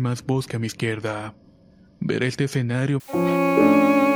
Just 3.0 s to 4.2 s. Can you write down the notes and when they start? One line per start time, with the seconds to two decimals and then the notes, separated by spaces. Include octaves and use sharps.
3.13 F3 C#4
3.57 A3 D4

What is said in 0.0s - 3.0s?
más bosque a mi izquierda. Ver este escenario